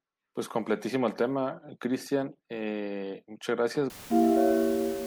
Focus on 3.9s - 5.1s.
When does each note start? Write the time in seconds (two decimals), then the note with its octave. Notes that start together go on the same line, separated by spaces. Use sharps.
4.10 A#3 E4 G4 F5
4.23 E5
4.37 C#5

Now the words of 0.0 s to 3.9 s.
Pues completísimo el tema, Cristian. Eh, muchas gracias.